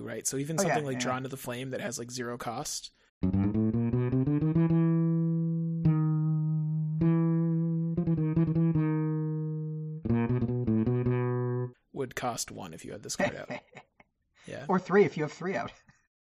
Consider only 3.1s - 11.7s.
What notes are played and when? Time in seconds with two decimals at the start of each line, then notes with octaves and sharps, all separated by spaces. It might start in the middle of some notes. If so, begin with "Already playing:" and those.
3.23 F#2
3.33 G2
3.43 G#2
3.54 A2
3.73 A#2
3.93 B2
4.12 C3
4.27 D3
4.41 D#3
4.55 E3
4.70 E3
5.85 D#3
7.01 E3
7.97 F3
8.07 E3
8.17 D#3
8.36 E3
8.47 D#3
8.55 E3
8.75 D#3
10.05 A2
10.09 A#2
10.29 B2
10.41 A#2
10.48 B2
10.67 A2
10.86 B2
11.06 B2